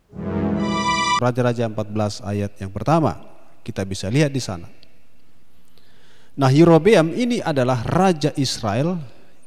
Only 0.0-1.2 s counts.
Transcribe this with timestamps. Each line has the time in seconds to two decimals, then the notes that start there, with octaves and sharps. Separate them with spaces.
0.15 C2 F#2 E3 G#3
0.55 B5 D6